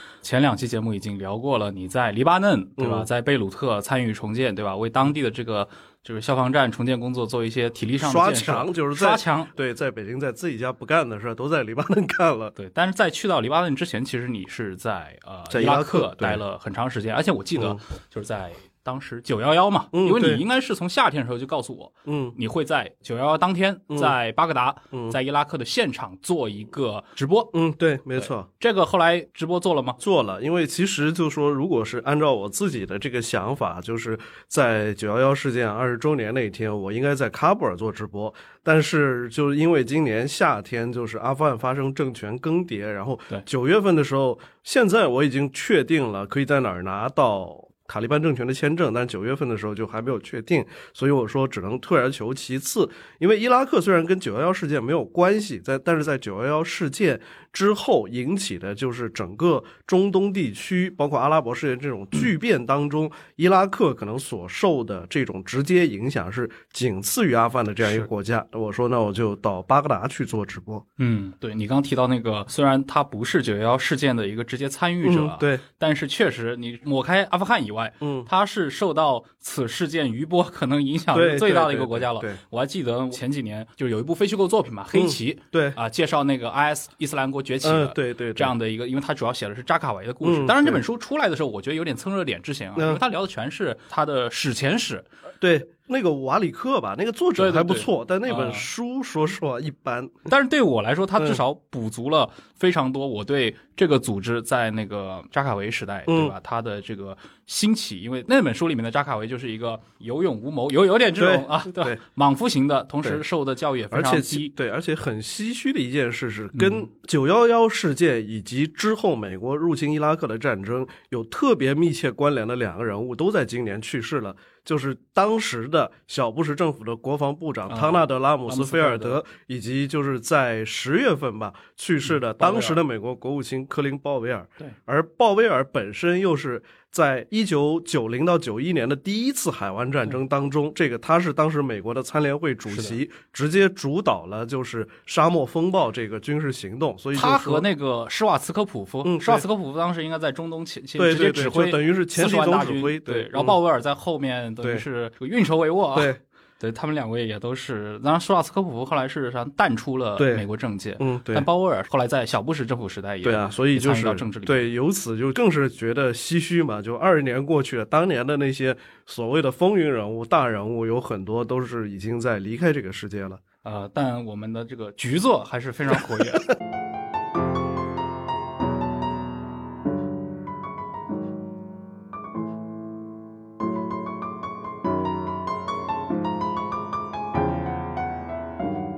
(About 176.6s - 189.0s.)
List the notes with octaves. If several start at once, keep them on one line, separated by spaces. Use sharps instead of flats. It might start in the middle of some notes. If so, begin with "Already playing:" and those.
Already playing: A2 F3 F5
F#5
G5
A5
F2 C3 F3 D6
C#6
C6
A#5
A#5
E2 B2 F#3 A#5
A5
A#5
G2 D3 F#3
B5
C#6
B5
A#5
G#2 D#3 F#3
D6
C#6
A2 E3 C6
A2 F#3 C6
B5
C6
C#6
D6
C#6
C6
F#2 D#3 F#3 B5
A#5
B5
C6
C#6
A5
G#2 F3
A#5
B5
C#6
D6
D6
G#5
E2 C#3 F3 G5
F#5
F#5
E5
G2 D#3 F#3 F5
F#5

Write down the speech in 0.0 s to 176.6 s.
前两期节目已经聊过了，你在黎巴嫩对吧？在贝鲁特参与重建对吧？为当地的这个就是消防站重建工作做一些体力上的刷墙，就是刷墙。对，在北京在自己家不干的事儿，都在黎巴嫩干了。对，但是在去到黎巴嫩之前，其实你是在呃在伊拉克待了很长时间，而且我记得就是在。当时九幺幺嘛，因为你应该是从夏天的时候就告诉我，嗯，你会在九幺幺当天在巴格达，在伊拉克的现场做一个直播，嗯，对，没错，这个后来直播做了吗？做了，因为其实就说，如果是按照我自己的这个想法，就是在九幺幺事件二十周年那一天，我应该在喀布尔做直播，但是就是因为今年夏天就是阿富汗发生政权更迭，然后九月份的时候，现在我已经确定了可以在哪儿拿到。塔利班政权的签证，但是九月份的时候就还没有确定，所以我说只能退而求其次。因为伊拉克虽然跟九幺幺事件没有关系，在但是在九幺幺事件之后引起的就是整个中东地区，包括阿拉伯世界这种巨变当中，伊拉克可能所受的这种直接影响是仅次于阿富汗的这样一个国家。我说那我就到巴格达去做直播。嗯，对你刚提到那个，虽然他不是九幺幺事件的一个直接参与者，对，但是确实你抹开阿富汗以外。嗯，它是受到此事件余波可能影响最大的一个国家了。对我还记得前几年就有一部非虚构作品嘛，《黑旗》，对啊，介绍那个 IS 伊斯兰国崛起的，对对，这样的一个，因为他主要写的是扎卡维的故事。当然，这本书出来的时候，我觉得有点蹭热点之嫌啊，因为他聊的全是他的史前史。对。那个瓦里克吧，那个作者还不错，但那本书说实话一般。但是对我来说，他至少补足了非常多我对这个组织在那个扎卡维时代，对吧？他的这个兴起，因为那本书里面的扎卡维就是一个有勇无谋，有有点这种啊，对，莽夫型的，同时受的教育也非常低，对，而且很唏嘘的一件事是，跟九幺幺事件以及之后美国入侵伊拉克的战争有特别密切关联的两个人物，都在今年去世了。就是当时的小布什政府的国防部长汤纳德拉姆斯菲尔德，以及就是在十月份吧去世的当时的美国国务卿科林鲍威尔。对，而鲍威尔本身又是。在一九九零到九一年的第一次海湾战争当中，这个他是当时美国的参联会主席，直接主导了就是沙漠风暴这个军事行动。所以他和那个施瓦茨科普夫，嗯，施瓦茨科普夫当时应该在中东前前直接指挥，等于是前总指挥。对，然后鲍威尔在后面等于是运筹帷幄啊。对。对他们两位也都是，当然舒瓦茨科普夫后来事实上淡出了美国政界，嗯，对。但鲍威尔后来在小布什政府时代也对啊，所以就是政治里，对，由此就更是觉得唏嘘嘛。就二十年过去了，当年的那些所谓的风云人物、大人物，有很多都是已经在离开这个世界了。呃，但我们的这个局座还是非常活跃。